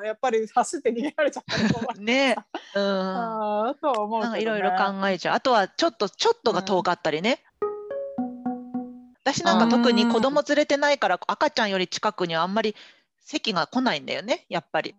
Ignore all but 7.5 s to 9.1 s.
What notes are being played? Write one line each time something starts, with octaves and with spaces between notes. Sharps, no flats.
G#4
C#5
B3
B3
B3